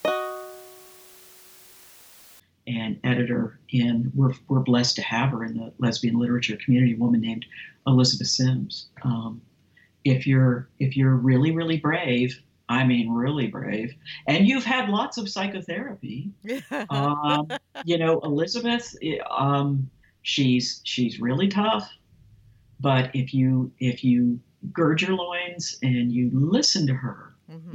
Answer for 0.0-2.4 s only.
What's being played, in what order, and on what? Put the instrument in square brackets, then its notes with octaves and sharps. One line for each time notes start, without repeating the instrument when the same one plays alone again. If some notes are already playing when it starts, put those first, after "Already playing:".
[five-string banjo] F#4 D#5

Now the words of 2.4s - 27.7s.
and editor, and we're we're blessed to have her in the lesbian literature community. A woman named Elizabeth Sims. Um, if you're if you're really really brave I mean, really brave. And you've had lots of psychotherapy. um, you know, Elizabeth, um, she's she's really tough. But if you if you gird your loins and you listen to her, mm-hmm.